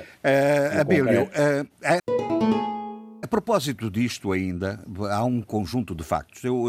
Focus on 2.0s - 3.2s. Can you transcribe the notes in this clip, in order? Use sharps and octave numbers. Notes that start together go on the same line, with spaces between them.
B4
G#4
E4
A3
G#4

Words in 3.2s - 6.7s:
a propósito disto ainda, há um conjunto de factos. Eu,